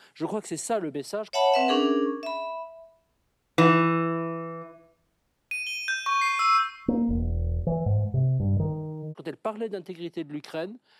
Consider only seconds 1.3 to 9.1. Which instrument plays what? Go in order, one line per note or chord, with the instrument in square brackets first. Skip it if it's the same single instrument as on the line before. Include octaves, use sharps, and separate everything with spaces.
[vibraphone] C#5 E5 F#5 A5 B5
C4 B4 E5 F#5
C#4 D4 G#4 A#4
E5 B5
[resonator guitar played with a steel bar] E3
[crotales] D#7
G7
G6
C#6
C7
E6
[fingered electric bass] A#3
E1
E3
G#2
C3
G2
D#3